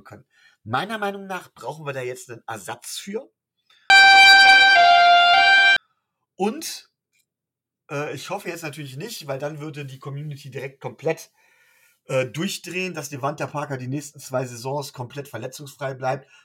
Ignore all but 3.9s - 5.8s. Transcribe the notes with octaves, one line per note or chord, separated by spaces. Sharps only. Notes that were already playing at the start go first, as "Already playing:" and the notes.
Already playing: G5
G5
F5
G5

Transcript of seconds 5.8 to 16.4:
Und äh, ich hoffe jetzt natürlich nicht, weil dann würde die Community direkt komplett äh, durchdrehen, dass Devante Parker die nächsten zwei Saisons komplett verletzungsfrei bleibt